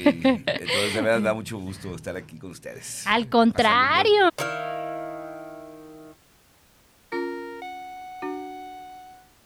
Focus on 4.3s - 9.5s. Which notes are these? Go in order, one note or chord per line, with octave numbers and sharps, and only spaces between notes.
D#3 E4 F5
C#4 F4 A#4
F#5
D4 F#4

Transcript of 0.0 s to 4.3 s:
Entonces, de verdad, da mucho gusto estar aquí con ustedes. Al Pasando un buen- contrario.